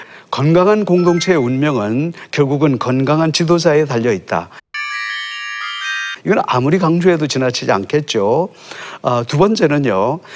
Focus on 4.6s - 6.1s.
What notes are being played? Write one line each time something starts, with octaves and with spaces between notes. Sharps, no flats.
D6 G#6 A6 C#7 D7 F#7
G#6 A#6 B6 D7
G#6 C#7 G7
F7
D#6 F6 A#6 C7 G7
G6 A#6 B6 D#7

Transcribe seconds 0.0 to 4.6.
건강한 공동체의 운명은 결국은 건강한 지도자에 달려 있다.